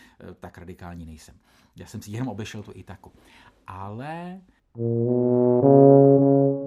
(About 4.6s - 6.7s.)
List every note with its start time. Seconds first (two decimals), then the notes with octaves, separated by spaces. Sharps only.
4.78 A#2
5.06 B2
5.63 C#3
6.18 C#3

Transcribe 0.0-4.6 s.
E, tak radikální nejsem. Já jsem si jenom obešel tu Itaku. Ale